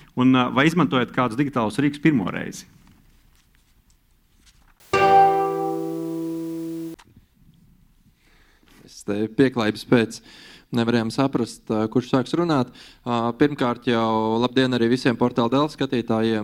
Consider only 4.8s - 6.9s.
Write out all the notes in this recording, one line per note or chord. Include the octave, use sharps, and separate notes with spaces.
E3 G4